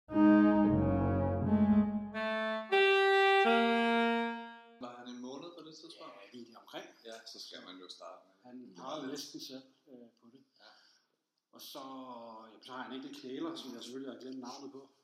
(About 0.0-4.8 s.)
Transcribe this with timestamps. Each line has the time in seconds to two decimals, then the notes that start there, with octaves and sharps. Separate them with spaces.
0.11 G#3 D#4
0.70 F#1 C#3
1.45 G#3 A3
2.14 A3
2.71 G4
3.45 A#3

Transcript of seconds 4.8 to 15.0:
Var han en måned på det tidspunkt? Ja, lige det omkring. Ja, så skal man jo starte med. Han pegede næsten selv øh, på det. Ja. Og så, jamen, så har han ikke knæler, som jeg selvfølgelig har glemt navnet på.